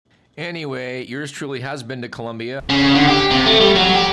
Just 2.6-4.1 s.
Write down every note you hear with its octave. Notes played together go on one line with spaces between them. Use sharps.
C#3
D3
G4
C3
A3
G3
F#3
G4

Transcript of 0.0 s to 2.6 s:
Anyway, yours truly has been to Colombia.